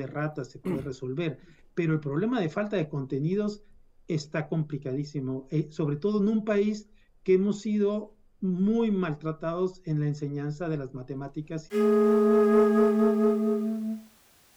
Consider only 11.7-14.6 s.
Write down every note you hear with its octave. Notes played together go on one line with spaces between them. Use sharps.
A3 G#4